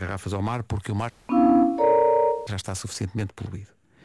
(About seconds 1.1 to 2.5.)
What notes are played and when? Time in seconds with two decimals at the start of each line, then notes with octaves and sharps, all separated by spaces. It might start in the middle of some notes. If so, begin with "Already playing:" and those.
1.29 B3 C#4 D4 E4 F5
1.78 A4 A#4 C#5 D5 A#5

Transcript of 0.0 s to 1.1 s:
garrafas ao mar, porque o mar